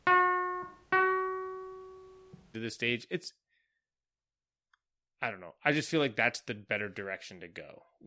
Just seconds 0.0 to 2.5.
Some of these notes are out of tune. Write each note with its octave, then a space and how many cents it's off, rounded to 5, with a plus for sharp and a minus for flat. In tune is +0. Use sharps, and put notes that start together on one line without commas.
F#4 -40
F#4 +25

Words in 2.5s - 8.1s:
to this stage, it's I don't know. I just feel like that's the better direction to go